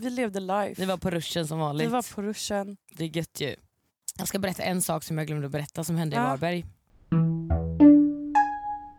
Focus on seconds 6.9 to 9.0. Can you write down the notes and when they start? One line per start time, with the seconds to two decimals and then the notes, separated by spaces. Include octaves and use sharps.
7.12 E3
7.50 E2
7.80 D4
8.35 G#5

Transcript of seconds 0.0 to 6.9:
Vi levde life. Ni var på ruschen som vanligt. Vi var på ruschen. Det är gött ju. Jag ska berätta en sak som jag glömde att berätta som hände i Ja. Varberg.